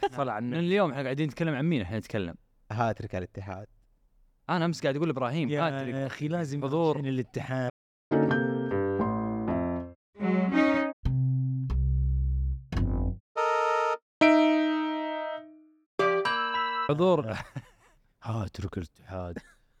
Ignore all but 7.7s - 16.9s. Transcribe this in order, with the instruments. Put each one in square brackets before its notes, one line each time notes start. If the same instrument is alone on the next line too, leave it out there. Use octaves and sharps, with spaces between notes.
[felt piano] D3 A#3 C#4 D#4 F#4 A4
C3 A#3 A4 G6
G2
A1 A2 C6
F2 E5
[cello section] F#3 G#3
C#4 D#4
[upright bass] C3
C2
G1 F2
[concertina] A4 A#4 D#5
[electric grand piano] D#4 E5 D7
[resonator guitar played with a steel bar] F3 D5 [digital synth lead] G4
[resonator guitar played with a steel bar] A#3 [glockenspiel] B5 G6 F#7 [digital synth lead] E6
[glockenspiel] B5 B6